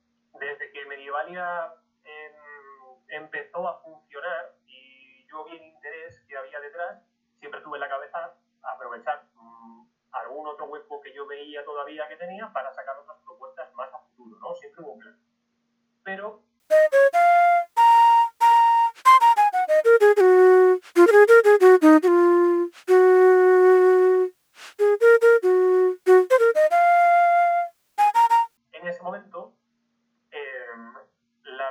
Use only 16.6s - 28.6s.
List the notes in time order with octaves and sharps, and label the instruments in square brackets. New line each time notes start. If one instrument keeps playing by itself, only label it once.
[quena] D#5
C#5
F5
A#5
A#5
C6
A#5
G#5
F#5
D#5
A#4
G#4
G#4
F#4
F4
A#4
G#4
A#4
G#4
F#4
D#4
F#4
F4
F#4
G#4
A#4
A#4
F#4
F#4
C5
A#4
D#5
F5
G#5
A#5
A#5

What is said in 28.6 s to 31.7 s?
en ese momento em, la